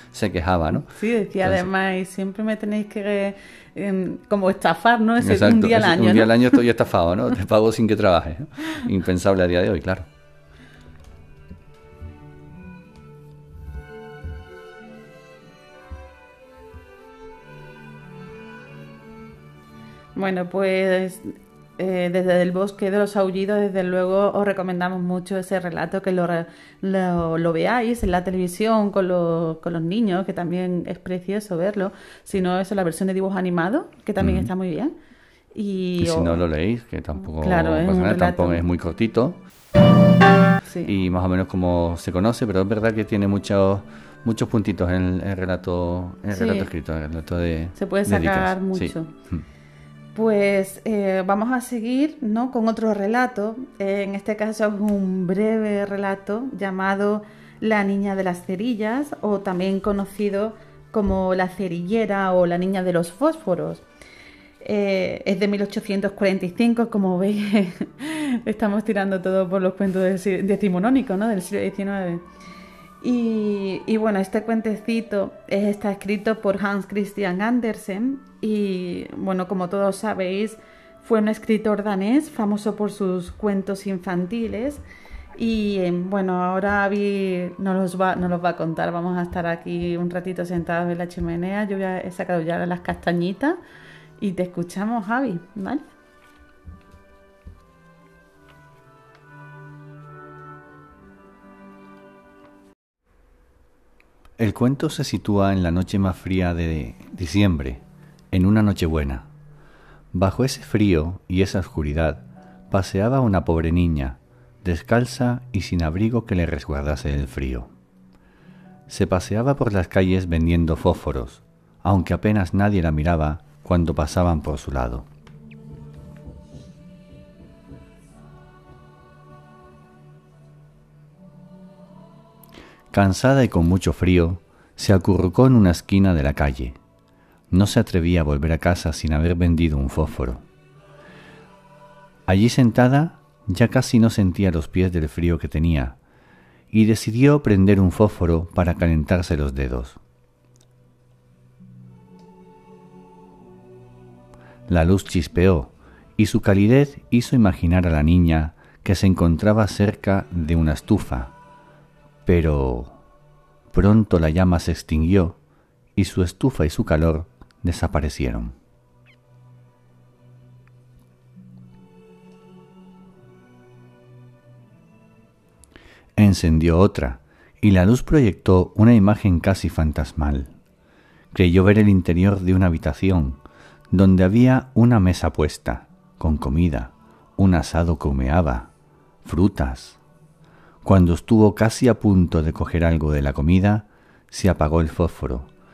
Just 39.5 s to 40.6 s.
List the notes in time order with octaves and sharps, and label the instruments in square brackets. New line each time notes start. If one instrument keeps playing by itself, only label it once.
[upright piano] G1 G#2 [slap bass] B2 F3 F#3 [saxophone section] D5
[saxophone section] G3 [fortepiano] G4 [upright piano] C#6 A6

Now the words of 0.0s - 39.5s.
se quejaba, ¿no? Sí, decía además, y siempre me tenéis que... Em, como estafar, ¿no? Es un día al año. Un día al año estoy estafado, ¿no? Te pago sin que trabajes. Impensable a día de hoy, claro. Bueno, pues eh, desde el bosque de los aullidos, desde luego os recomendamos mucho ese relato, que lo, lo, veáis en la televisión con, con, los niños, que también es precioso verlo. Si no, es la versión de dibujos animados, que también está muy bien. Y, si no lo leéis, que tampoco, claro, es, tampoco es muy cortito